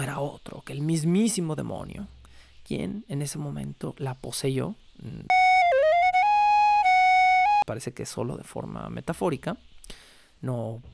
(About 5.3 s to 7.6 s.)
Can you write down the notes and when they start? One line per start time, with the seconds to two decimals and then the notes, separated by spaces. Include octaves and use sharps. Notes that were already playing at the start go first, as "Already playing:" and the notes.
Already playing: F#5
5.62 F5
5.72 C5
5.78 C#5
5.83 D#5
5.92 F5
6.02 F#5
6.13 F#5
6.23 G#5
6.84 F#5
7.45 G#5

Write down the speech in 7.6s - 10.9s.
parece que solo de forma metafórica, no